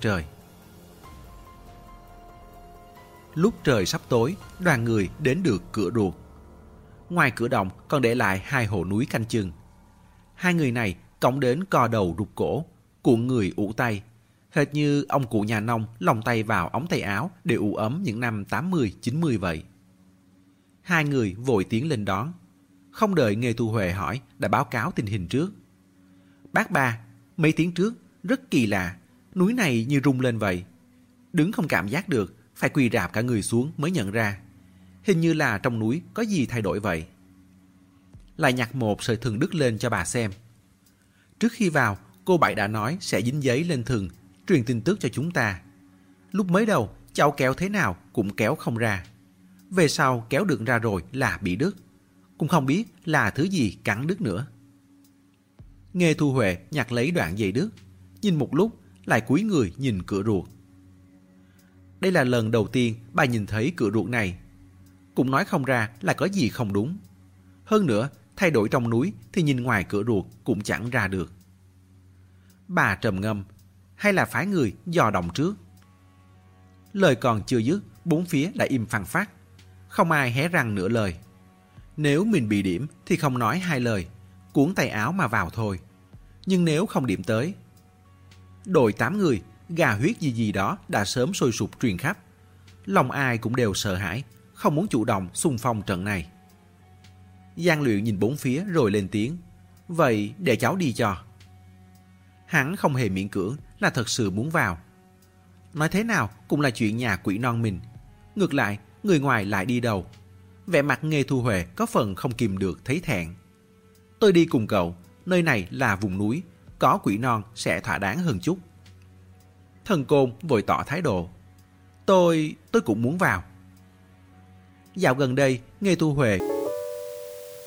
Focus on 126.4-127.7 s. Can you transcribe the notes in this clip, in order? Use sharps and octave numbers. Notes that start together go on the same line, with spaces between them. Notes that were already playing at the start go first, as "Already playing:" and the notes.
Already playing: D4 E4 F#4 G#4
A4 C#5
B4 D5